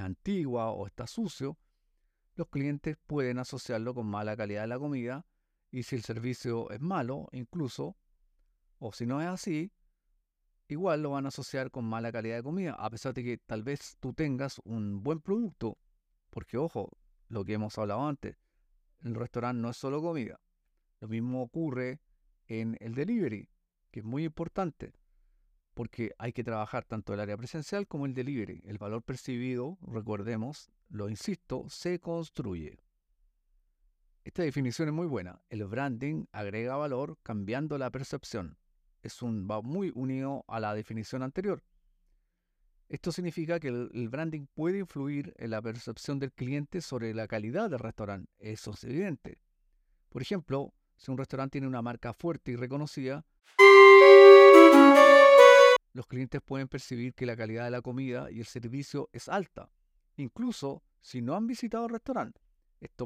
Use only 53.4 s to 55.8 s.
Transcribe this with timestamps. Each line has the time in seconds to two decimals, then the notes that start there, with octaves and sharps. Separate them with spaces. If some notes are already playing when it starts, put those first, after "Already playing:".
53.59 G4 C6
54.02 C#5
54.53 E4
54.72 C#4
54.95 D5
55.38 B4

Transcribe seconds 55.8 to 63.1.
los clientes pueden percibir que la calidad de la comida y el servicio es alta, incluso si no han visitado el restaurante. Esto,